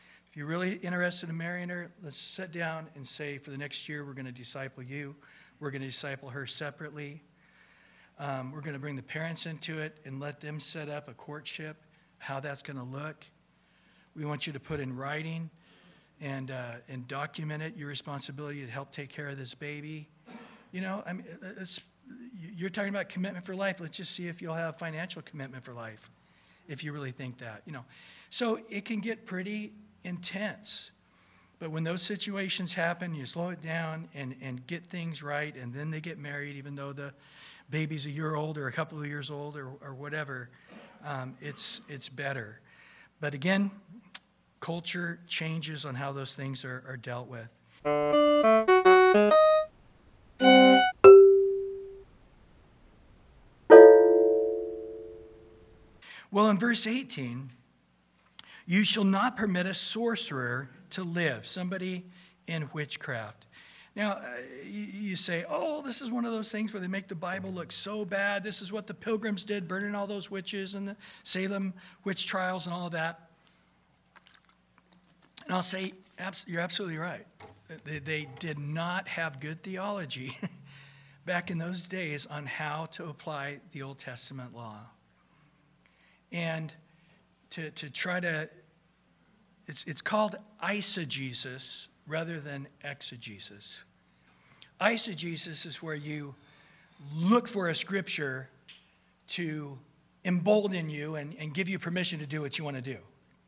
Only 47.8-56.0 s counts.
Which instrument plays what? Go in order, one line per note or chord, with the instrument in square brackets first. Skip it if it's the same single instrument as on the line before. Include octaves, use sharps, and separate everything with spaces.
[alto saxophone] D3
D4
A3
F#4
F#4
G#3
D#5
[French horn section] G3 C4 [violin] F#5
[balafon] G4
[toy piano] E4 F4 A4 C#5 D#5 F5